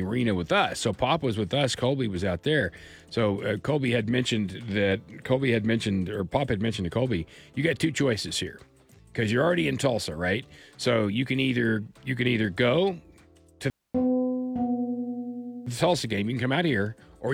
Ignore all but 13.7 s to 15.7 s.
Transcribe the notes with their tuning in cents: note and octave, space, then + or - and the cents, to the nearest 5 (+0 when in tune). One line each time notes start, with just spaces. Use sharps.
B3 +45
B3 -30